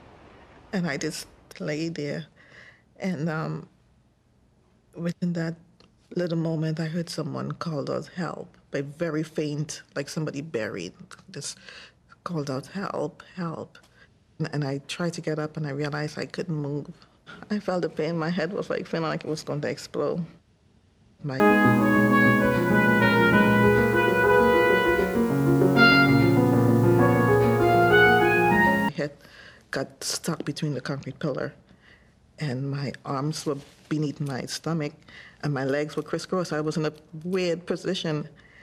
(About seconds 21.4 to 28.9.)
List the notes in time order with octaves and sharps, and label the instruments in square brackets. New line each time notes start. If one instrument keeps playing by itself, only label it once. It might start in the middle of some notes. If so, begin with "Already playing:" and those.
Already playing: [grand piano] G#3 D#4 [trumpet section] G#4
[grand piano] B3
B2
[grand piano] D#4 [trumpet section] C#5
[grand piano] G#3
[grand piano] B3 [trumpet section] C#5
[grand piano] B2
[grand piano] C#4 [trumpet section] B4
[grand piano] F3
[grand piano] G#3 [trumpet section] B4
[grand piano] A#2
[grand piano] C#4 [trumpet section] A#4
[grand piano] F3
[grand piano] G#3 [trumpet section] B4
[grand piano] A#2
G#4
A#3
[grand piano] F4 [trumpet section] B4
[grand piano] F#3
[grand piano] G#4 [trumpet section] B4
[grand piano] A#3
F4
F#3
F4
F#3
A#3
C#3
F4
F#3
[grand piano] A#3 [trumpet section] F5
[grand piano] C#3
A#2
F3
B3
A#2
A#2
F3
[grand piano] B3 [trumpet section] C#5
[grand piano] A#2
G#4
A#3
[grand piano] F4 [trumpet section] F5
[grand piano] F3
[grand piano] G#4 [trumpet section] F#5
[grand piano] A#3
[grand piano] F4 [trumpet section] G#5
[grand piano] F3
[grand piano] G#3 [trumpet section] A#5
[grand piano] C#4